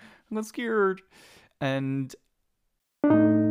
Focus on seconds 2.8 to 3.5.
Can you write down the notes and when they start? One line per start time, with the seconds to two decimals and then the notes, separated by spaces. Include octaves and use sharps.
3.04 D4
3.10 A2 A3 D#4